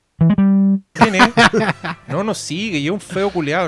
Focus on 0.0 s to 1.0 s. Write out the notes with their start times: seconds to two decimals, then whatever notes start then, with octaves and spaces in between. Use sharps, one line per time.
0.21 E3
0.29 G#3
0.38 G3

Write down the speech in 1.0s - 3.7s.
¿Quién es? No nos sigue, yo un feo culiado.